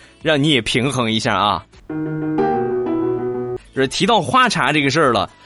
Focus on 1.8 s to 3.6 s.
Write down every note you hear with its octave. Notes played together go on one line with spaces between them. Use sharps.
D#3
D#3
D#3
A#3 G4
B2
B2
B2 E4
B2
B2
B2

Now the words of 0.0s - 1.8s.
让你也平衡一下啊。